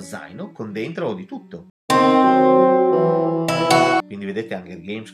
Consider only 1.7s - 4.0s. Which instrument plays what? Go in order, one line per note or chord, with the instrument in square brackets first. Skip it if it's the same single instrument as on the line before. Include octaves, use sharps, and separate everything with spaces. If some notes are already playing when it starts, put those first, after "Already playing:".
[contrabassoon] D#3 [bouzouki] C4
[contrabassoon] F#3
F#3
E3
E3
[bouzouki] E4
[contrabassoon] E3
[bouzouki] F#4